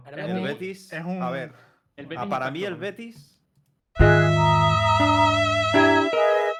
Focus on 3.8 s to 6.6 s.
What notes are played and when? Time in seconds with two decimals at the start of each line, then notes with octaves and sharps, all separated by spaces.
3.99 E2 G#2 D#3 F4 G#4 D#5 E5 F#6
4.37 A#5 D#6
5.00 D4
5.74 D4 E4 G4 A#5 G#6
6.13 G#4 A#4 B4 D#5